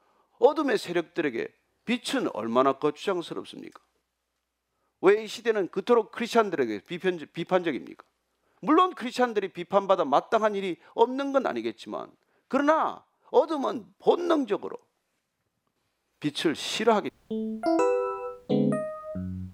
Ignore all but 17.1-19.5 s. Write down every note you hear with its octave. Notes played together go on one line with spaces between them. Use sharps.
A3
E4 F5
G4 B4 E6
D3 G#3 B3 C4
D#5
F#2